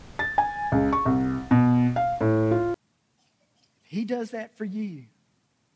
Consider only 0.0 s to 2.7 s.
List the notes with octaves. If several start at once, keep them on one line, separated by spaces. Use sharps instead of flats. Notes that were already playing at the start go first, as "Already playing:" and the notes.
A6
G#5
C#2
C#6
C2
B2
F5
A2
F4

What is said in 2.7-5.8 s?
He does that for you.